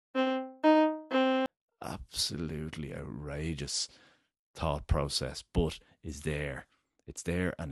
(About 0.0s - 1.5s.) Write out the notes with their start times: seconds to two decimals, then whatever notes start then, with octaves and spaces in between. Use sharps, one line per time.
0.15 C4
0.64 D#4
1.12 C4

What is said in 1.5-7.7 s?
Absolutely outrageous thought process, but is there. It's there and